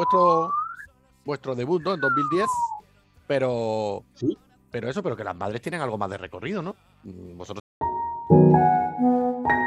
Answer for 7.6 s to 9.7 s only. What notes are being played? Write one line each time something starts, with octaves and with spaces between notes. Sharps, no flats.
A#5
D#3 F#3 B3 G#5
F#5 G#5
B3
G#5 A#5 A#6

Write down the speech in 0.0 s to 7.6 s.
vuestro, vuestro debut, ¿no? En 2010. Pero. Sí. Pero eso, pero que Las Madres tienen algo más de recorrido, ¿no? Mm, Vosotros